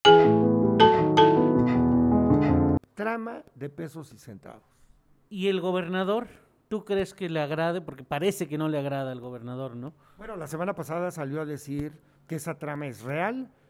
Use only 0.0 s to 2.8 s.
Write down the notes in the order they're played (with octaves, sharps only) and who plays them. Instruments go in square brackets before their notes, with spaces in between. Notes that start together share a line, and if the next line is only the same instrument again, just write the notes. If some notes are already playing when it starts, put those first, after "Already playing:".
[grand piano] E3 [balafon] G#4 G#5
[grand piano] A2
B3
G3
[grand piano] F#3 [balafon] A4 A5
[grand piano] D#3
[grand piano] E4 [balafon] A4 A5
[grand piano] B3
B2
E2
E2
G#3
D3
F2